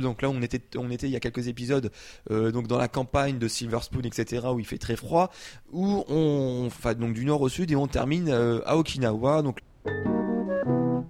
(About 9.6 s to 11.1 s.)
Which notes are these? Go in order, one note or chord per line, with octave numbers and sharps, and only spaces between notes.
G1 G#4 A6
G3 A#3 D#4 F#4
A#3
C#5
C3 E3 B3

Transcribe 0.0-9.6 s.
Donc là on était on était il y a quelques épisodes euh, donc dans la campagne de Silver Spoon etc où il fait très froid où on enfin donc du nord au sud et on termine euh, à Okinawa donc